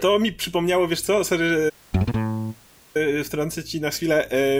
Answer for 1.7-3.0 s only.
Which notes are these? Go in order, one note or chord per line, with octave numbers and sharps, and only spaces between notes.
F#2
G#2
A#2
A2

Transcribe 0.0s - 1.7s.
to mi przypomniało, wiesz co, sorry,